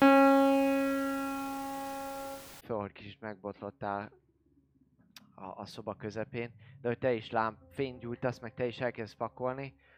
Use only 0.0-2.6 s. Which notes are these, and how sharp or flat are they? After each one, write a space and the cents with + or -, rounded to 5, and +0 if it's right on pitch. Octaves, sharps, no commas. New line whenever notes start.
C#4 -25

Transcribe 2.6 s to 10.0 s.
fel, hogy kicsit megbotlottál a, a szoba közepén, de hogy te is lám fényt gyújtasz, meg te is elkezdesz pakolni,